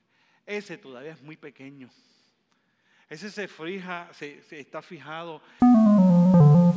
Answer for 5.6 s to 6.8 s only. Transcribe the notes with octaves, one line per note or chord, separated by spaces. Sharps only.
B3
A3
G#3
F#3
F3
F#3
F3
D3
F3